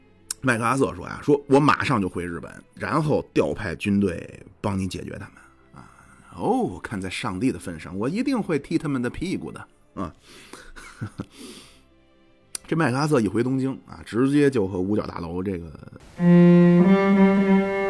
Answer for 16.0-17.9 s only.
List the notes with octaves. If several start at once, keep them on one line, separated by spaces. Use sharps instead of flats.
F3
G3
G3
G3